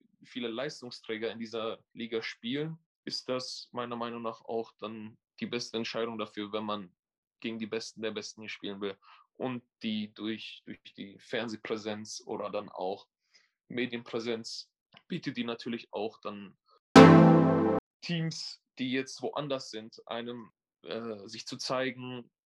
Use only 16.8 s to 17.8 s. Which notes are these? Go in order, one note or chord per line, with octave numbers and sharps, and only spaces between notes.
G2 E3 A3 C4